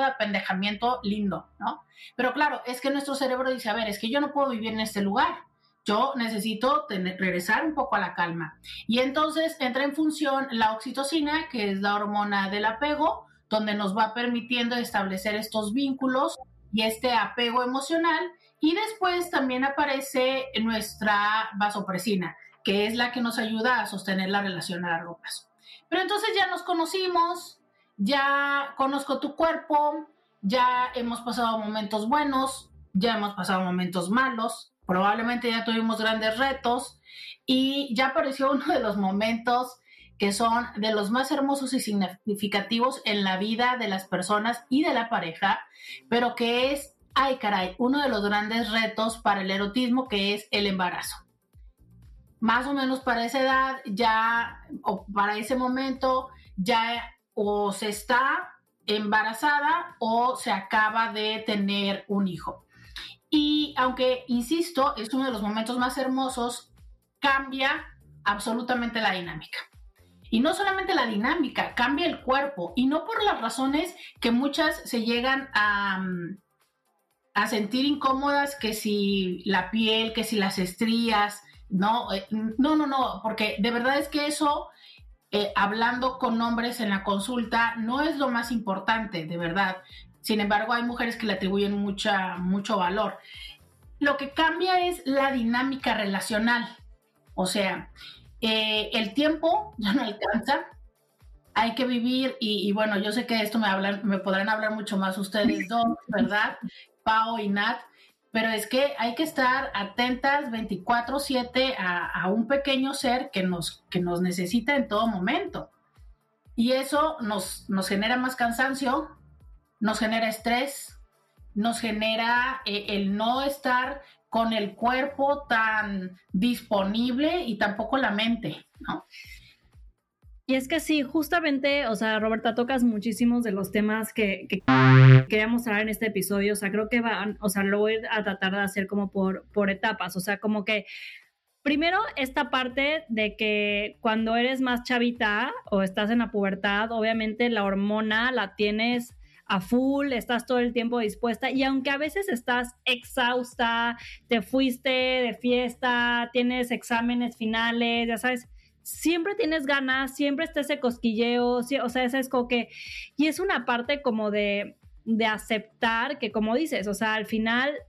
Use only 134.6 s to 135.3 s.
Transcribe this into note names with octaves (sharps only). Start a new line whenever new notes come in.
C3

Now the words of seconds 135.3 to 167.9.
queríamos hablar en este episodio. O sea, creo que van, o sea, lo voy a tratar de hacer como por, por etapas. O sea, como que primero esta parte de que cuando eres más chavita o estás en la pubertad, obviamente la hormona la tienes a full, estás todo el tiempo dispuesta y aunque a veces estás exhausta, te fuiste de fiesta, tienes exámenes finales, ya sabes, siempre tienes ganas, siempre está ese cosquilleo, o sea, ese es como que, y es una parte como de, de aceptar que, como dices, o sea, al final